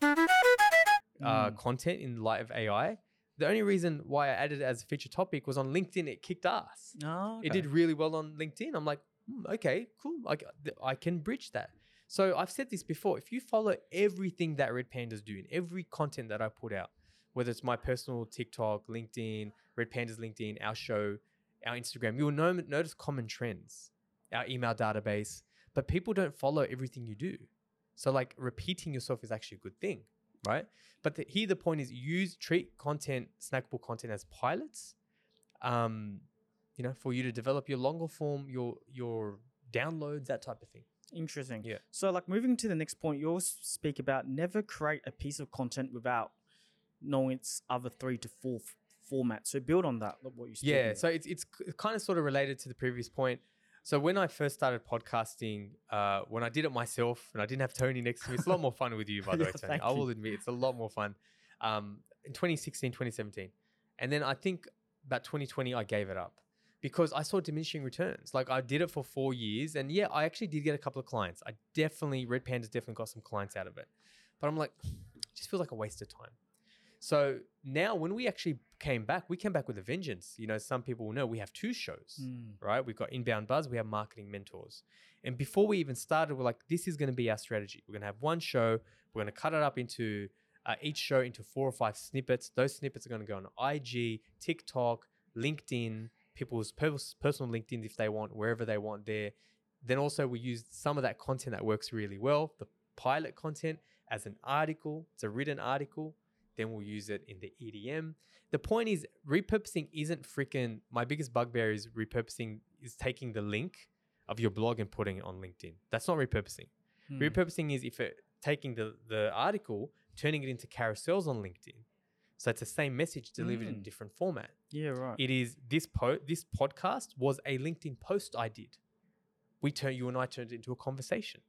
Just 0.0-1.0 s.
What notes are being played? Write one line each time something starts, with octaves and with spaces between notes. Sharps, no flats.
D4
E4
F#5
B4
G#5
E5
G#5